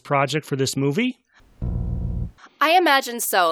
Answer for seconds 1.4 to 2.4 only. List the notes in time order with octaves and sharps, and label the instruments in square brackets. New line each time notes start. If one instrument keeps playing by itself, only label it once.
[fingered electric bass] E1 A#1